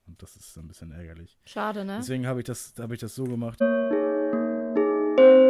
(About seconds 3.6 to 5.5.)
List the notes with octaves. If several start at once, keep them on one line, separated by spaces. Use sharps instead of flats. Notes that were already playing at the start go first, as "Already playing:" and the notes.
Already playing: A#3 C#5
D#4 G#4
A#3
D#4 G#4
C4 C5